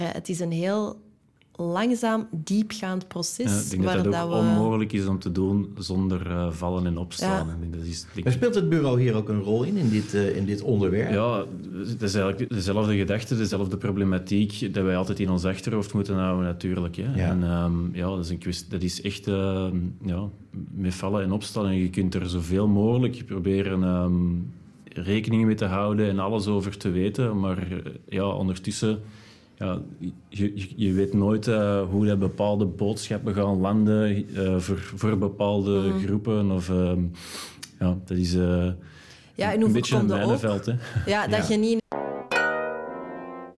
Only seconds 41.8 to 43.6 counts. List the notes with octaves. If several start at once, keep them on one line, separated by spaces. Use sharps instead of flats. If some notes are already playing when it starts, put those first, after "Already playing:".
C#2 C3 B3
D#2 A#4 B4 D#5 F#6
F#2 F3 C4